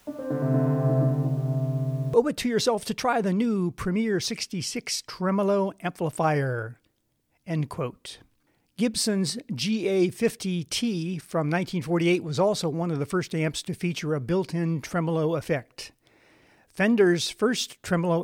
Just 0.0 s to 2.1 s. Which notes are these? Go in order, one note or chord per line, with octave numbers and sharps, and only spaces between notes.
D4
C4
D3
C3
D3
C3
C3
D3
D3
C3
D3
C3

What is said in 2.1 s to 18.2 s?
owe it to yourself to try the new Premier 66 Tremolo amplifier. End quote. Gibson's GA50T from 1948 was also one of the first amps to feature a built in tremolo effect. Fender's first tremolo